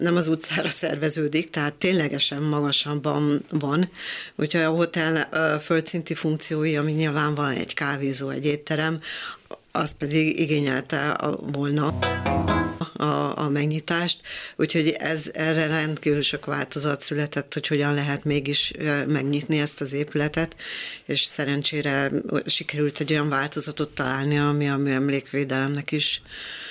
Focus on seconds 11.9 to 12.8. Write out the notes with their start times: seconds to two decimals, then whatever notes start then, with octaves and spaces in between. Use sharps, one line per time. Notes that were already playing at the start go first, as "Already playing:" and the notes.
Already playing: F#2 B2
12.02 B3 E4
12.25 E2 G#2 C#3
12.37 F#2
12.47 E2 G#2 G#3 E4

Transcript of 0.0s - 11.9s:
nem az utcára szerveződik, tehát ténylegesen magasabban van. Úgyhogy a hotel földszinti funkciói, ami nyilván van egy kávézó, egy étterem, az pedig igényelte volna